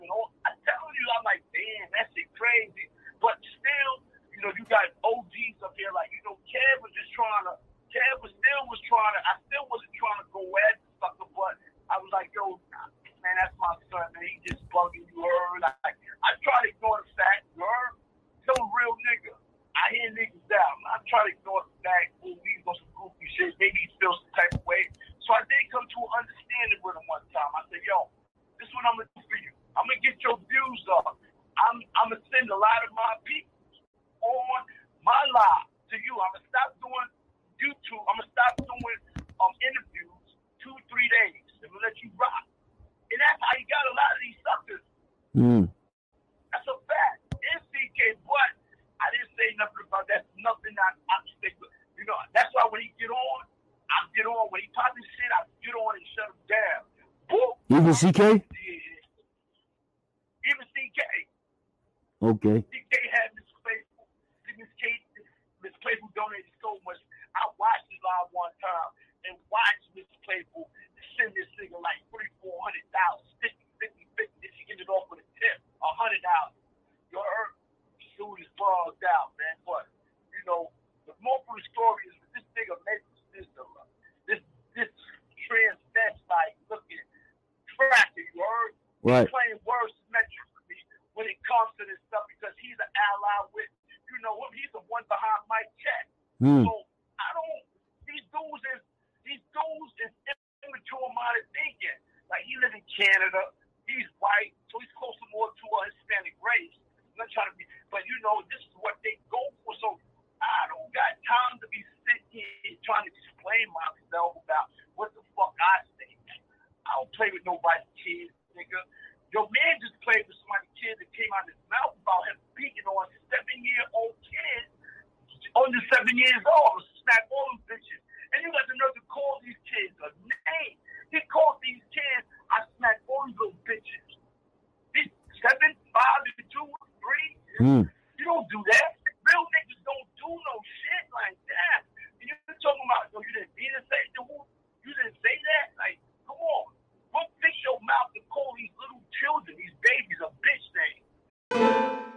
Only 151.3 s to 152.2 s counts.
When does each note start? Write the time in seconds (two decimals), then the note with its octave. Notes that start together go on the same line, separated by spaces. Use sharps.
151.51 B4
151.54 A#3
151.58 A4
151.61 A3
151.64 C4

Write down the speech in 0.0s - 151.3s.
And all. I'm telling you, I'm like, damn, that's it crazy. But still, you know, you got OGs up here. Like, you know, Kev was just trying to, Kev was still was trying to, I still wasn't trying to go at the sucker, but I was like, yo, man, that's my son, man. He just bugging you, heard. Like, I try to ignore the fact, heard? Tell a real nigga. I hear niggas down. I try to ignore the fact, oh, he's on some goofy shit. Maybe he feels some type of way. So I did come to an understanding with him one time. I said, yo, this is what I'm going to do for you. I'm going to get your views up. I'm, I'm going to send a lot of my people on my live to you. I'm going to stop doing YouTube. I'm going to stop doing um, interviews two, three days. I'm going to let you rock. And that's how you got a lot of these suckers. Mm. That's a fact. NCK, but I didn't say nothing about that. Nothing I, I'm stick with. You know, that's why when he get on, I get on. When he his shit, I get on and shut him down. Boom. Even CK? Yeah. Even CK. Okay. CK had Miss Playful. Miss Kate, Miss Playful donated so much. I watched his live one time and watched Miss Playful send this nigga like three, four hundred dollars, fifty, fifty, fifty. If she ended off with a tip, a hundred dollars. You heard? Dude is bugged out, man. But you know, the moral of the story is this nigga makes this this this transvestite looking cracker, you heard? Right. He's playing worse metrics for me when it comes to this stuff because he's an ally with you know him. He's the one behind Mike Check. Hmm. So I don't. These dudes is dudes is immature minded thinking. Like he lives in Canada. He's white, so he's closer more to a Hispanic race. I'm not trying to be, but you know this is what they go for. So I don't got time to be sitting here trying to explain myself about what the fuck I think. I don't play with nobody's kids, nigga. Your man just played with somebody's kid that came out of his mouth about him beating on a seven year old kid under seven years old. Smack all them bitches. And you got the nerve to call these kids a name. He called these kids, I smack all these little bitches. These seven, five, and two, three. Hmm. You don't do that. Real niggas don't do no shit like that. And you're talking about, no, you didn't mean to say the? You didn't say that? Like, come on. Don't fix your mouth to call these little children, these babies, a bitch name.